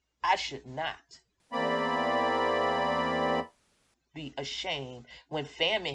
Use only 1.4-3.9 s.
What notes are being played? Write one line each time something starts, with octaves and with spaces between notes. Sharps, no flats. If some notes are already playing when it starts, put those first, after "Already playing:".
E2 A#3 C4 D5 B5